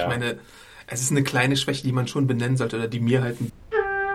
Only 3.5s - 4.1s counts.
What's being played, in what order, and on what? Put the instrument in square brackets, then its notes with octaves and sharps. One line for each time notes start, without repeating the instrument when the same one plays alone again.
[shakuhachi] A4
G4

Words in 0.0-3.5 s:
ich meine, es ist eine kleine Schwäche, die man schon benennen sollte oder die mir halt ein